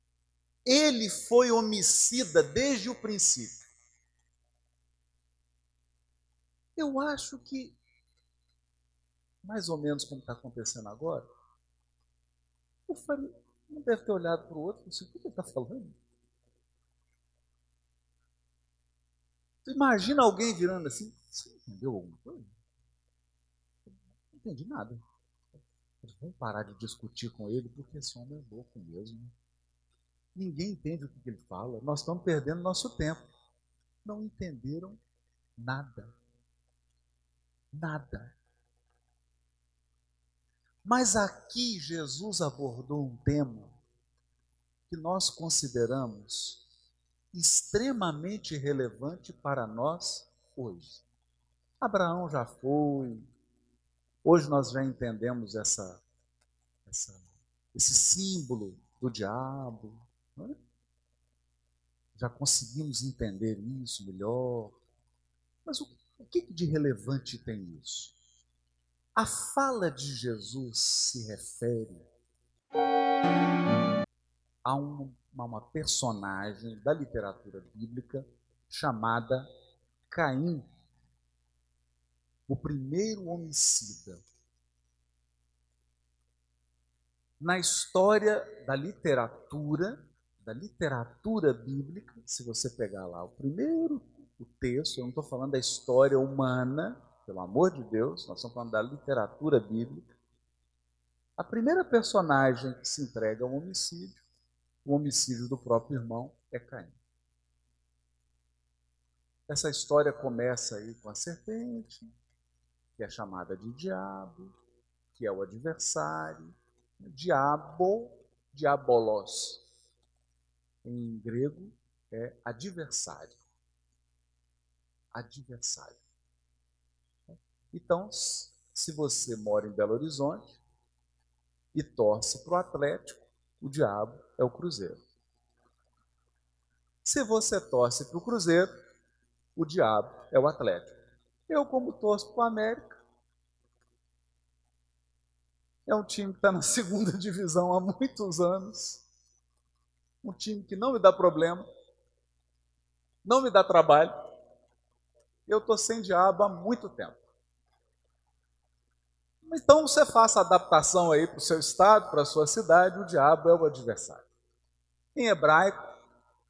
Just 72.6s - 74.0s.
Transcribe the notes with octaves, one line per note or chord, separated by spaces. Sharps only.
C#4 A#4 F#5 G5
F3 D4
A2 G#3 A#3 D5